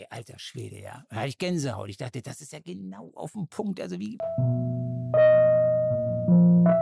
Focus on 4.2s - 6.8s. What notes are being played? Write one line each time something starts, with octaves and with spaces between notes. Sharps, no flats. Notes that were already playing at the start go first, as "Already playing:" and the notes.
Already playing: E5
B2
B2 D#5
A#2
F3
E5